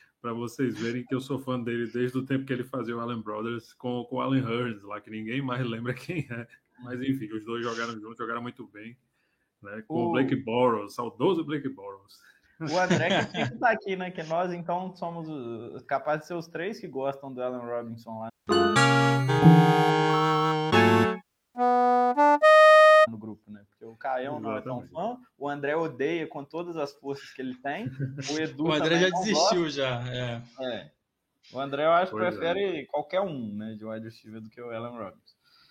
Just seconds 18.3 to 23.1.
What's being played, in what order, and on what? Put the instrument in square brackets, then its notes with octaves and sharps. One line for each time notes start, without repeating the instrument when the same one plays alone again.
[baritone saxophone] F#2 [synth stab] G#3 F4 F#6 [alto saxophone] A3 [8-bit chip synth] D#6
[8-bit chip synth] C3 [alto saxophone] A#3 [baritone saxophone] C#4 [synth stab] D6 F6
[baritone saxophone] D#3 [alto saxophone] G#4
[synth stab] D3 E3 [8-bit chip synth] F#5
[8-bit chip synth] C#6 E6
[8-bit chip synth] G#2 A#3 F4 [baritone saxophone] F#3 [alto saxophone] A3 [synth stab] G#5 A5 C#6
[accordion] B3
D4
D#5